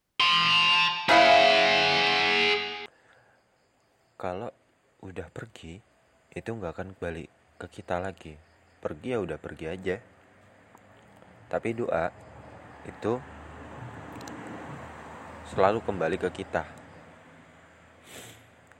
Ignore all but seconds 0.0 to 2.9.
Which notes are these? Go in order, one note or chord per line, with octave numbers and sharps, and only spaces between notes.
A5 C6
C#3 E4 G#4 F5 F#5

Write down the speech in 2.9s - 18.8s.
kalau udah pergi itu nggak akan kembali ke kita lagi. Pergi ya udah pergi aja. Tapi doa itu selalu kembali ke kita.